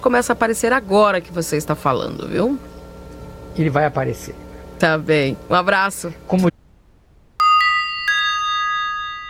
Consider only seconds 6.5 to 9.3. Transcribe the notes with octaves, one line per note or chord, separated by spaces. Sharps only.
D#6
B6
G#6